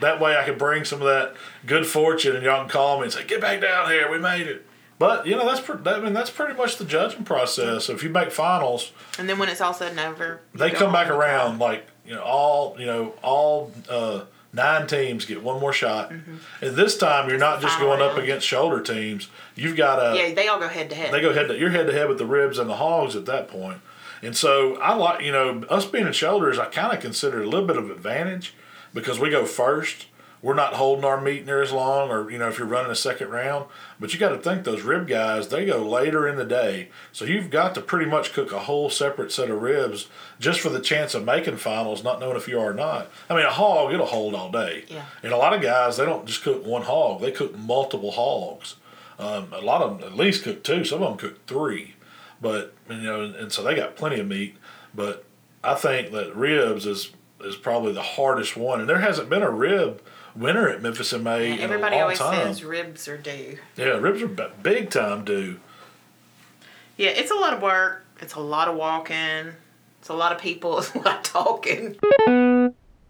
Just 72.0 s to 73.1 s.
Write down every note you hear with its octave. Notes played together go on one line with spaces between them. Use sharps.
G#4
C#5
A4
B3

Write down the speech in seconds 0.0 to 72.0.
That way, I can bring some of that good fortune, and y'all can call me and say, "Get back down here. We made it." But you know that's pre- that, I mean that's pretty much the judging process. If you make finals, And then when it's all said and over, they come back around like you know all you know all uh, nine teams get one more shot, and this time you're not just going up against shoulder teams. You've got a Yeah, they all go head to head. they go head to you're head to head with the ribs and the hogs at that point. And so I like you know us being in shoulders, I kind of consider it a little bit of advantage because we go first. We're not holding our meat near as long, or you know if you're running a second round. But you got to think those rib guys they go later in the day, so you've got to pretty much cook a whole separate set of ribs just for the chance of making finals, not knowing if you are or not. I mean a hog it'll hold all day, Yeah. and a lot of guys they don't just cook one hog; they cook multiple hogs. Um, a lot of them at least cook two. Some of them cook three, but you know, and, and so they got plenty of meat. But I think that ribs is is probably the hardest one, and there hasn't been a rib winner at Memphis in May Yeah, in everybody a long always time. says ribs are due. yeah, ribs are b- big time due. Yeah, it's a lot of work. It's a lot of walking. It's a lot of people. It's a lot of talking.